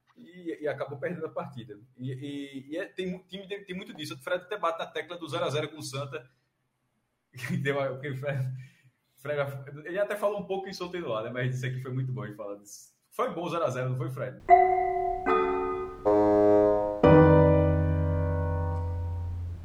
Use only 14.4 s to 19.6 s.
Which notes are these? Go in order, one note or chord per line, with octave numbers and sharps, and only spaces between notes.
F#4 F5 F#5
C#4 F#4 A4 A5 D#6 E6
G#2
F2 D#3 E3 C4 B4 D5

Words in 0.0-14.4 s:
e, e, acabou perdendo a partida. E, e, e é, tem, tem, tem, muito disso. O Fred até bate na tecla do 0 a 0 com o Santa. Deu, o Fred, Fred, ele até falou um pouco em solteiro lá, né? mas disse que foi muito bom em falar disso. Foi bom 0 a 0 não foi, Fred?